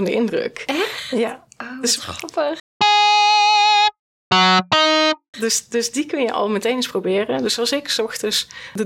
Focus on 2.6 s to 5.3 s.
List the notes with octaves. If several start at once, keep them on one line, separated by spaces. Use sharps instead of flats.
G#4
F#3
D#4